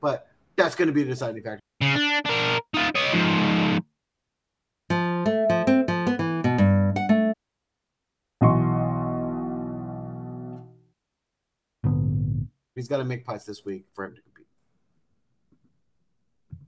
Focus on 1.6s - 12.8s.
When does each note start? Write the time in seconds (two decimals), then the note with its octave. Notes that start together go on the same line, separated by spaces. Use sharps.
1.81 C#3
1.96 D4
2.26 D4 A#4
2.74 D#4 F4
2.95 C#5 D#5
3.13 G#2 F3
4.90 F3
5.26 A3
5.50 F3
5.67 C4
5.88 F3
6.07 B3
6.19 E3
6.44 B2
6.58 G2
6.96 F#5
7.09 A3
8.41 B1 B2 E3 D#5 C6 C#6
11.84 A#1 G#2 D3 B3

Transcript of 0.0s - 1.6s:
But that's going to be the deciding factor.